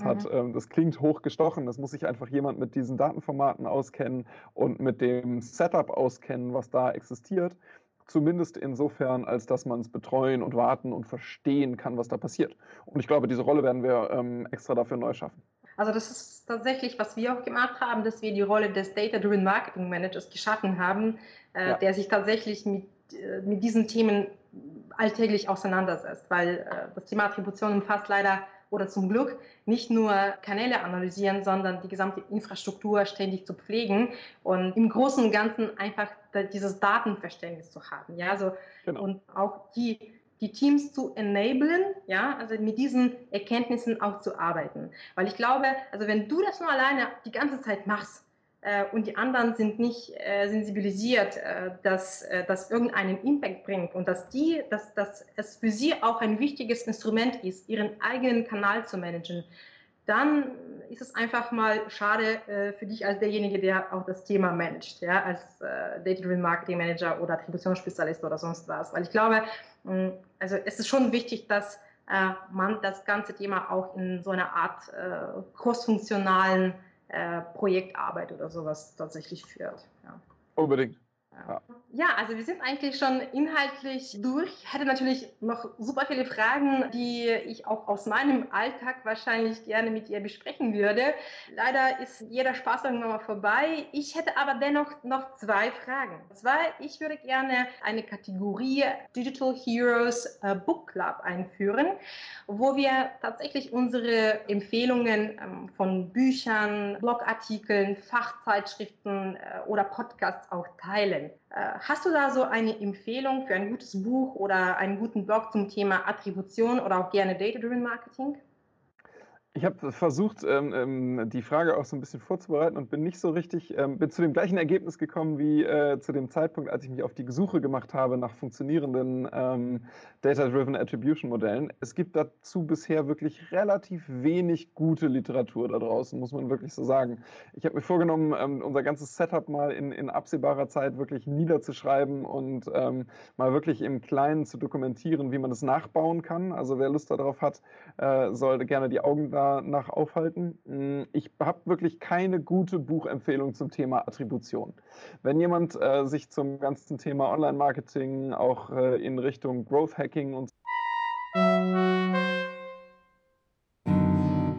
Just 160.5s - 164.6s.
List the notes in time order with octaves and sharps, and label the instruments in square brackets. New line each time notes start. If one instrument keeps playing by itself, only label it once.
[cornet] A#5 [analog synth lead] B5
[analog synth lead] F#3 [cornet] E5
[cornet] F#4
C5
[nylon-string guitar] F#2 B2 D3 D#3